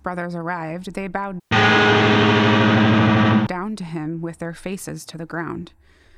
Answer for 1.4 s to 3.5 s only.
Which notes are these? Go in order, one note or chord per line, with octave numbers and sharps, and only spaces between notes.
A2 G#3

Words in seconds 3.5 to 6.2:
down to him with their faces to the ground.